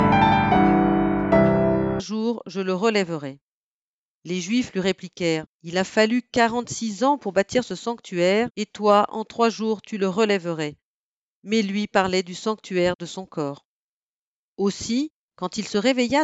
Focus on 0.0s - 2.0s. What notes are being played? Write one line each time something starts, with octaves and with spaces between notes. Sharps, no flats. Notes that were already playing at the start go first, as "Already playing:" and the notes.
Already playing: A1 G2 D3 A3 A5 B5
G5
A5
G5
G1 G2 E3 G3 F#5
C2 C3 E3 G3 E5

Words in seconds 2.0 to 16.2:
jours je le relèverai. Les Juifs lui répliquèrent Il a fallu quarante-six ans pour bâtir ce sanctuaire, et toi, en trois jours, tu le relèverais. Mais lui parlait du sanctuaire de son corps. Aussi, quand il se réveilla